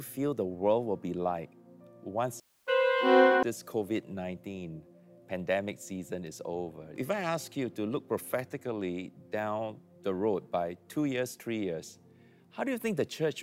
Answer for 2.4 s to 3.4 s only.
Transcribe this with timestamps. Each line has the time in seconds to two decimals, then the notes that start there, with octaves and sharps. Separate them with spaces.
2.68 B4 C5
3.02 C4 F#4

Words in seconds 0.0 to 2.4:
feel the world will be like once